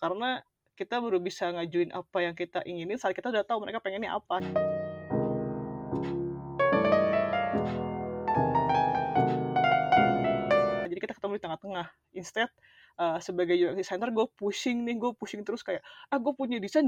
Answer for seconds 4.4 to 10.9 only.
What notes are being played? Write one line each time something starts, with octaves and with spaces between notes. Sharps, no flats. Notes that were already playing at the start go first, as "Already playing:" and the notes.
Already playing: F#2 D#3 F#3
D#5
C#2 C3 D#3 G#3
C#2 C#3 F3
C#5
G2 E3 A3 D5
D5
D#5
E5
F5
E2 B2 G#3
A5
E2 C3 D#3 G#5
A#5
G5
G#5
G5
C3 D#3 F#3 A3 F#5
F#5
F5
F#5
F#5
C2 B2 G#3 C#4 F4 F5
E5
D5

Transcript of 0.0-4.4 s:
Karena kita baru bisa ngajuin apa yang kita inginin saat kita udah tahu mereka pengennya apa